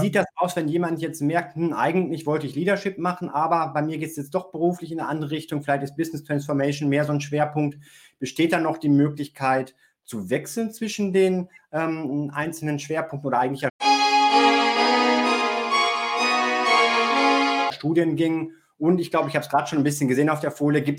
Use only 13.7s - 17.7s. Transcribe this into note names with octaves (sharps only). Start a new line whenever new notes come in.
C#4 G#4 G#5
A#3 C#4 G#4
B3 D#4 G#4
A#3 F4 G#4 D#6
A#3 F4 G#4 C#6
B3 D#4 F#4 D#6
A#3 F4 G#4 C#6
C#4 F4 G#4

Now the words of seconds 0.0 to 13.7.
sieht das aus, wenn jemand jetzt merkt, hm, eigentlich wollte ich Leadership machen, aber bei mir geht es jetzt doch beruflich in eine andere Richtung, vielleicht ist Business Transformation mehr so ein Schwerpunkt. Besteht dann noch die Möglichkeit zu wechseln zwischen den ähm, einzelnen Schwerpunkten oder eigentlich ja